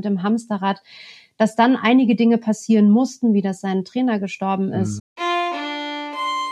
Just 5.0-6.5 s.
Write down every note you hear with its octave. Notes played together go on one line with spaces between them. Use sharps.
F4
D4
C6